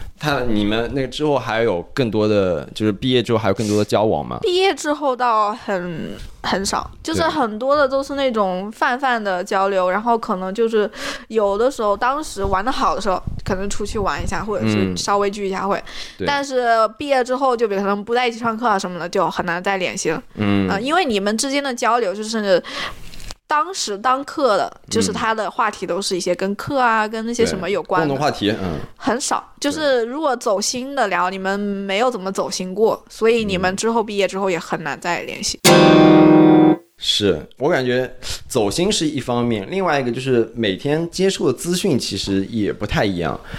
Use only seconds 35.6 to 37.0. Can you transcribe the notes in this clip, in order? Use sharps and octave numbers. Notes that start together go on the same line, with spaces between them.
D#3 F3 G3 B3 D#4 F#4